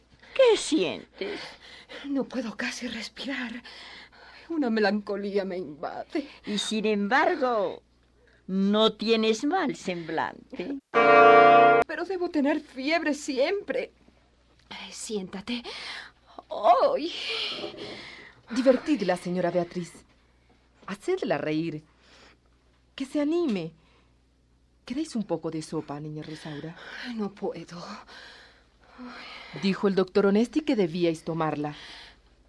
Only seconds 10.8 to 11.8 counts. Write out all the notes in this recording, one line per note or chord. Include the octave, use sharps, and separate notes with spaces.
F2 D3 A#3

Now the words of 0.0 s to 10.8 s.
¿Qué sientes? No puedo casi respirar. Una melancolía me invade. Y sin embargo, no tienes mal semblante.